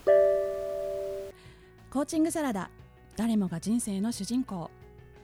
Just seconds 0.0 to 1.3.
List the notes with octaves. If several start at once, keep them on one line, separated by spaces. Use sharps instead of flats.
G4 D5 E5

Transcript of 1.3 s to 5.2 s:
コーチングサラダ誰もが人生の主人公。